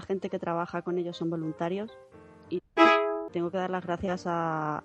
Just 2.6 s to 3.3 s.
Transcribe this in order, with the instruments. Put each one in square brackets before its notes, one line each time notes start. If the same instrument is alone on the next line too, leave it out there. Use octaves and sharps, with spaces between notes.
[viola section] E4 G#4